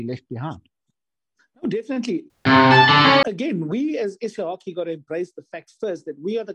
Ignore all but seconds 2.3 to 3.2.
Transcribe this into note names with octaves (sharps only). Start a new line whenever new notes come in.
C3
A5
D3
C#4